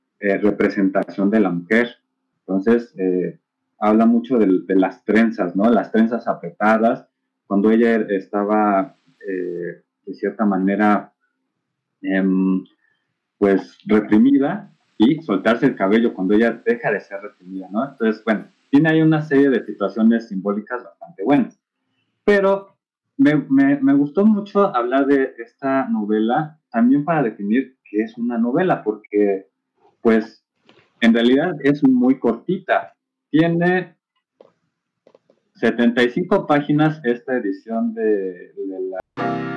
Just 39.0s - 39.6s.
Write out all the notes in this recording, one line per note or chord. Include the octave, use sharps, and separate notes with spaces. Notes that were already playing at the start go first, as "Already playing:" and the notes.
C3 E3 G3 A#3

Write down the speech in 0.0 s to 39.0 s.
representación de la mujer. Entonces, habla mucho de, las trenzas, ¿no? Las trenzas apretadas. Cuando ella estaba, eh, de cierta manera, em, pues reprimida y soltarse el cabello cuando ella deja de ser reprimida, ¿no? Entonces, bueno, tiene ahí una serie de situaciones simbólicas bastante buenas. Pero me, gustó mucho hablar de esta novela también para definir qué es una novela, porque pues en realidad es muy cortita. Tiene 75 páginas esta edición de,